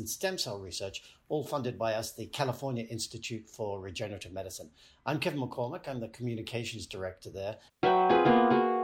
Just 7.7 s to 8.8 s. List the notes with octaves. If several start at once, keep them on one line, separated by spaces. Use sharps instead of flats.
F#3 B4 E5 G5
C4 F4 G#4 B4
A#3 B3 F4
A#3 F#4 G#4